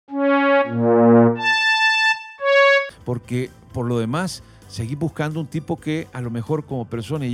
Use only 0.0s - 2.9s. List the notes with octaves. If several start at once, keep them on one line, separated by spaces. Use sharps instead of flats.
C#4
A#2
A5
C#5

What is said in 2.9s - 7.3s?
Porque por lo demás, seguí buscando un tipo que a lo mejor como persona y